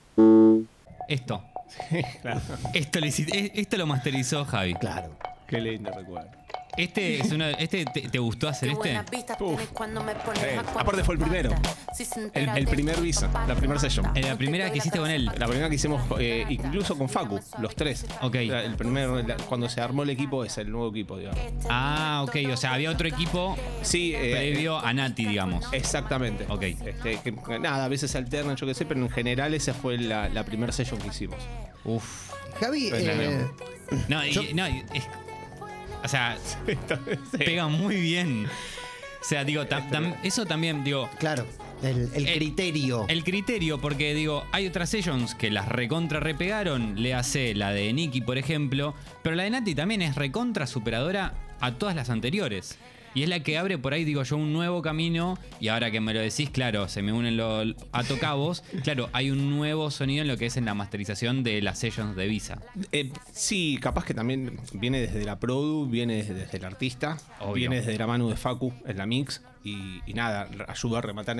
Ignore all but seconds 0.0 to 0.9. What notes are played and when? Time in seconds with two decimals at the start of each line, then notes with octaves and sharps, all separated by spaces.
0.18 A2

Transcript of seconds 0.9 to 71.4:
Esto. Esto, le hici- eh, esto lo masterizó Javi. Claro. Qué lindo recuerdo. Este es una, este te, te gustó hacer Qué este? Uf. tienes cuando me pones Eh, a aparte fue el primero. El- el primer visa, la primera Eh, la primera que hiciste con él. La primera que hicimos, eh, incluso con Facu, los tres. Ok. La- El primer, la- cuando se armó el equipo, es el nuevo equipo, digamos. Ah, ok. O sea, había otro equipo Sí, eh, previo a Nati, digamos. Exactamente. Ok. Este, que, nada, a veces se alternan, yo qué sé, pero en general esa fue la, la primera session que hicimos. Uf. Javi, eh, No, y- no, y- es- o sea, pega muy bien. O sea, digo, tam- tam- eso también, digo, claro, el, el El- criterio. el criterio, porque digo, hay otras sessions que las recontra repegaron, le hace la de Nicky, por ejemplo, pero la de Nati también es recontra superadora a todas las anteriores. Y es la que abre por ahí, digo yo, un nuevo camino. Y ahora que me lo decís, claro, se me unen los atocabos. Claro, hay un nuevo sonido en lo que es en la masterización de las sessions de Visa. Eh, sí, capaz que también viene desde la produ, viene desde, desde el artista, Obvio. viene desde la mano de Facu en la mix y, y nada, ayuda a rematar